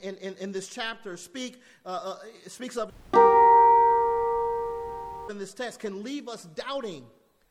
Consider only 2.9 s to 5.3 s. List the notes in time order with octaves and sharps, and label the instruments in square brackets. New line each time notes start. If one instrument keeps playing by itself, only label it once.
[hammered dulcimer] G4 A#4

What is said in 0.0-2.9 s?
in, in this chapter, speak, uh, uh, speaks of